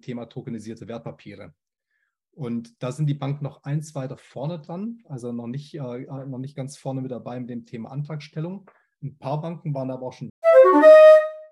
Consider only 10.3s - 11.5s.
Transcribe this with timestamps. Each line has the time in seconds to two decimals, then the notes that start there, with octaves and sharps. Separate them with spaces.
10.45 E5
10.54 C5
10.63 F#4
10.72 D4
10.82 D#5